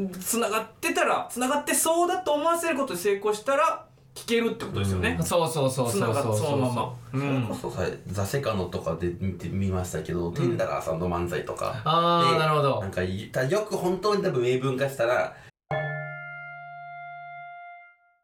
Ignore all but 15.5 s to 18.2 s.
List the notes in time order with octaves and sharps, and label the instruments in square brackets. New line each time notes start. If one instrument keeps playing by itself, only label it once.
[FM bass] D3 [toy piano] D#5 G5 [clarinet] F5